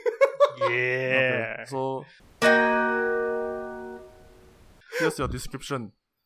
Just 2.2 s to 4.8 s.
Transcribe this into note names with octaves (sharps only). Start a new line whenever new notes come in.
A#3 F#4 D#5 G5